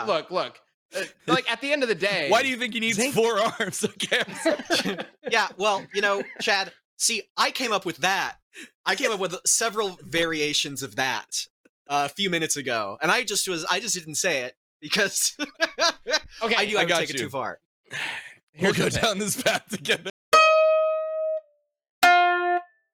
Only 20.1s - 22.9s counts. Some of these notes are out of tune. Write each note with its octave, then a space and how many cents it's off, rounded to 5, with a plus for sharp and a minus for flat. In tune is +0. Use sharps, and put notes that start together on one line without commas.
D#5 +25
F4 +20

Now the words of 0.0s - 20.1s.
look, look. Uh, like at the end of the day, Why do you think he needs Zank- four arms? Okay. Yeah, well, you know, Chad, see, I came up with that. I came up with several variations of that uh, a few minutes ago, and I just was I just didn't say it because okay, I knew I I would got take it too far. we'll go down this path together.